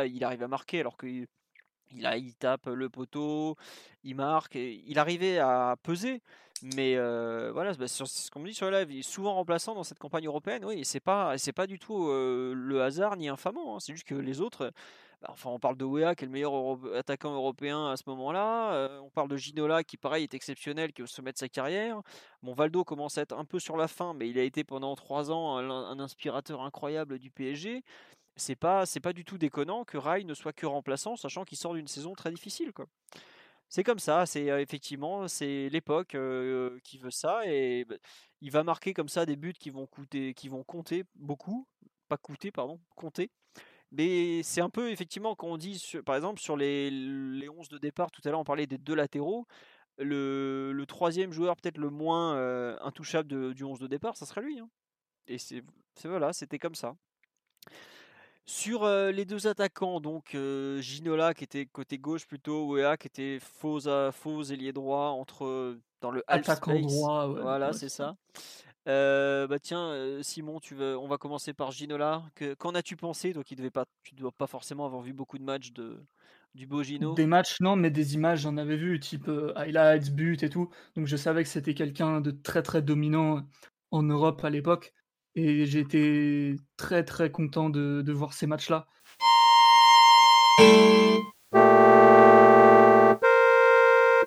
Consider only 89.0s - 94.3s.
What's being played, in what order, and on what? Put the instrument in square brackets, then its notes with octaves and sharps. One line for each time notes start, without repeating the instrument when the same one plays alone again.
[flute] A#5 [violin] C6
[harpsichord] G3 A3 E4
[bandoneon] A#2 A3 G4
A#4 C5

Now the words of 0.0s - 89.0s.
il arrive à marquer alors que il, a, tape le poteau, il marque, il arrivait à peser, mais voilà, bah, c'est ce qu'on me dit sur le live, il est souvent remplaçant dans cette campagne européenne, oui, c'est pas, c'est pas du tout le hasard ni infamant, hein. c'est juste que les autres, bah, enfin, on parle de Wea qui est le meilleur attaquant européen à ce moment-là, on parle de Ginola qui, pareil, est exceptionnel, qui est au sommet de sa carrière. Bon, Valdo commence à être un peu sur la fin, mais il a été pendant trois ans un inspirateur incroyable du PSG c'est pas c'est pas du tout déconnant que Rai ne soit que remplaçant, sachant qu'il sort d'une saison très difficile. Quoi. C'est comme ça, c'est euh, effectivement c'est l'époque euh, qui veut ça et bah, il va marquer comme ça des buts qui vont coûter, qui vont compter beaucoup, pas coûter pardon, compter. Mais c'est un peu effectivement quand on dit par exemple sur les, les 11 de départ, tout à l'heure on parlait des deux latéraux, le, le troisième joueur peut-être le moins euh, intouchable du 11 de départ, ça serait lui. Hein. Et c'est voilà, c'était comme ça. Sur euh, les deux attaquants, donc euh, Ginola qui était côté gauche plutôt, Wea qui était faux, faux ailier droit entre dans le attaquant droit. voilà, c'est ça. Euh, bah tiens, Simon, tu veux, on va commencer par Ginola. Qu'en as-tu pensé? Toi qui devais pas, tu dois pas forcément avoir vu beaucoup de matchs de du beau Gino. Des matchs, non, mais des images, j'en avais vu, type highlights, but et tout. Donc je savais que c'était quelqu'un de très très dominant en Europe à l'époque. Et été très très content de, de voir ces matchs-là,